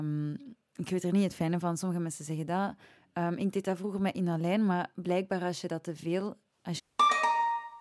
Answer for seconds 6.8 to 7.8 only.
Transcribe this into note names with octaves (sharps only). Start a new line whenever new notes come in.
D6
D#5
A#5